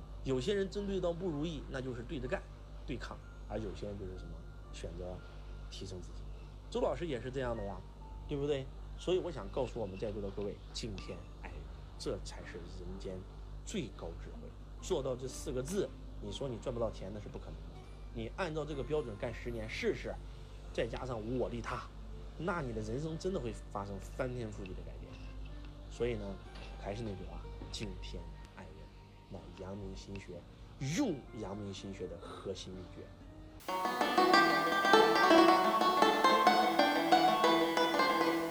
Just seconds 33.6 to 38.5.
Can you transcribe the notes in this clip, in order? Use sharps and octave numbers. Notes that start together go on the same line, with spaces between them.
F#3
B3
D4 A4
E3 F#4
E3 G4
D4 G4
E3
G4
E3 G4
A4
E3
F#3 G4
F#4
F#3 E4
F#4
F#3 F#4
A3
A3 F#4
D4 A4
D4
C5
A3
A3 F#5
E3
D4 G5
E3
E3 F#5
A3
E3 B4
E3
E3 B4
D4
C5
E3
B4
E3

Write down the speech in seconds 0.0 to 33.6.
有些人针对到不如意，那就是对着干，对抗；而有些人就是什么，选择提升自己。周老师也是这样的呀，对不对？所以我想告诉我们在座的各位，敬天爱人，这才是人间最高智慧。做到这四个字，你说你赚不到钱那是不可能的。你按照这个标准干十年试试。再加上无我利他，那你的人生真的会发生翻天覆地的改变。所以呢，还是那句话，敬天爱人，乃阳明心学用阳明心学的核心秘诀。